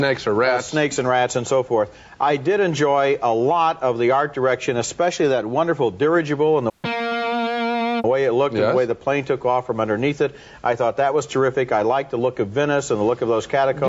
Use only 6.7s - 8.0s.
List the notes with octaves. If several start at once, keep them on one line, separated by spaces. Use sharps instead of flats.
A#3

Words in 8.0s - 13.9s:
way it looked and the way the plane took off from underneath it. I thought that was terrific. I liked the look of Venice and the look of those catacombs.